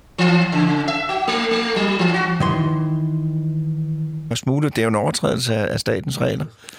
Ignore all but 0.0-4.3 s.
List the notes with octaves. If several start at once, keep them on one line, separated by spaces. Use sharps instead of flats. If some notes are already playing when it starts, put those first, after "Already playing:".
E3
C#3
E5
F#4
A3
A3
F#3
E3
F#4
D#3 E3 C6